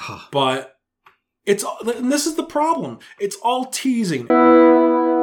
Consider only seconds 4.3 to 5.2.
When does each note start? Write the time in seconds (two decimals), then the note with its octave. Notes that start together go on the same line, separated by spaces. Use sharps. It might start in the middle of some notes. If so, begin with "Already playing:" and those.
Already playing: B3 E4
4.78 B3 E4